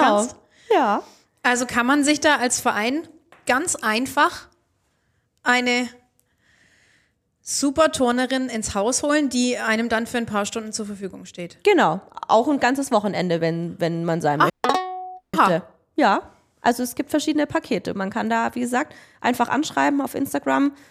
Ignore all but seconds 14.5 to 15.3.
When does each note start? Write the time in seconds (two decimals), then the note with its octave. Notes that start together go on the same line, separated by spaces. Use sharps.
14.64 B3
14.69 C#4
14.74 F#4